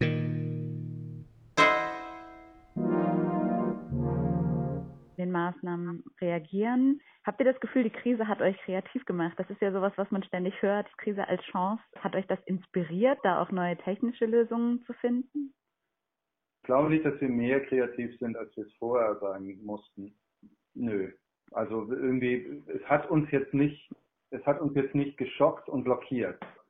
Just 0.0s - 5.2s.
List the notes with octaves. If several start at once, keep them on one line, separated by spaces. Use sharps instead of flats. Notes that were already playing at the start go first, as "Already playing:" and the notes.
A#2 D#3
E4 C5 D#5 E5 F#5
E3 F#3 G3 A#3 D#4 F4
D#2 C#3 F3 A#3